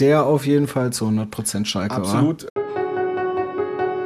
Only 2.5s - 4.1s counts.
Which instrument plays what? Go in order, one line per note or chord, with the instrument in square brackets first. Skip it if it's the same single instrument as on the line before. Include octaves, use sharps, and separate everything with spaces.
[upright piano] G#4
F#4
F#4
F#4
F#4
G#4
F#4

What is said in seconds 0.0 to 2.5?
der auf jeden Fall zu 100% Schalke. Absolut.